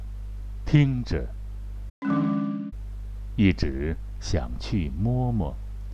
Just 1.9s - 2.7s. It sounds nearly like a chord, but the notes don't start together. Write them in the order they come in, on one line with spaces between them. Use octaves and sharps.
C#4 G#3 F3 D#3 D4